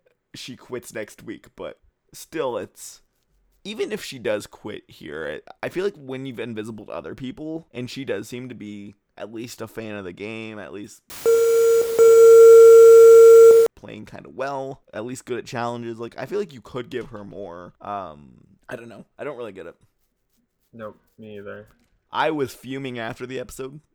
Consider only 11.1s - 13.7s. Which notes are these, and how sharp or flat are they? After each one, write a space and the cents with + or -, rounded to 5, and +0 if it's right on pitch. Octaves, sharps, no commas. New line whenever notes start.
A#4 -25
A#4 -35